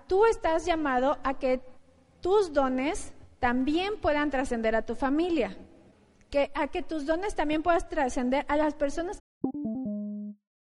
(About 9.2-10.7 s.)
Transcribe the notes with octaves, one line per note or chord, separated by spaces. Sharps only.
C4
D4
A3
C4
G#3